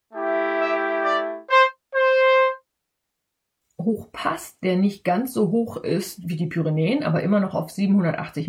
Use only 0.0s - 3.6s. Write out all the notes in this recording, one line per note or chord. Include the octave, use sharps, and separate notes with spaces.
A3 E4 G4
E5
D5
C5
C5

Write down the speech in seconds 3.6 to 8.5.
Hochpass, der nicht ganz so hoch ist wie die Pyrenäen, aber immer noch auf 780